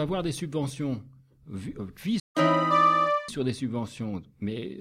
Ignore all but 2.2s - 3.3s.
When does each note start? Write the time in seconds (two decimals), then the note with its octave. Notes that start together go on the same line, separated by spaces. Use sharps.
2.37 E3 C4 D#4 C#5 B5 D#6
2.70 D5 D6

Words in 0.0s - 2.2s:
avoir des subventions, vi- vit